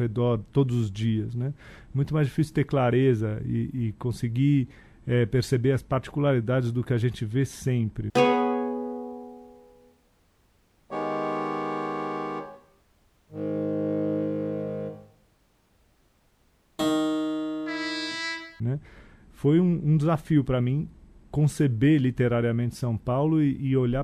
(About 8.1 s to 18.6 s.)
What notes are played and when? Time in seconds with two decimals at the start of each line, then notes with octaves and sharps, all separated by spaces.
8.15 B3 G#4 C#5
10.91 D#3 G#3 B3 G4 C#5
13.30 G#2 D#3
16.79 D#3
17.67 E4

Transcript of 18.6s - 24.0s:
né? Foi um, um desafio para mim conceber literariamente São Paulo e, e olhar